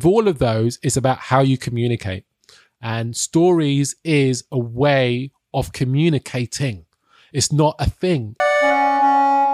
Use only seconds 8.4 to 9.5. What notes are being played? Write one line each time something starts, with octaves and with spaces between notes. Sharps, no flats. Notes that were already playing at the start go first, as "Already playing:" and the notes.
Already playing: D5 F#5
C#4
C#4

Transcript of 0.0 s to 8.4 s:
all of those, it's about how you communicate. And stories is a way of communicating. It's not a thing.